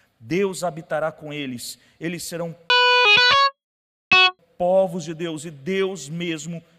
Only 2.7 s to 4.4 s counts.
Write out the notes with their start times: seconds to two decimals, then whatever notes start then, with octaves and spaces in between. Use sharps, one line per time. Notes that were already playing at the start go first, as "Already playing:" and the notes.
Already playing: B4
3.05 G#4
3.17 B4
3.31 C#5
4.12 F#4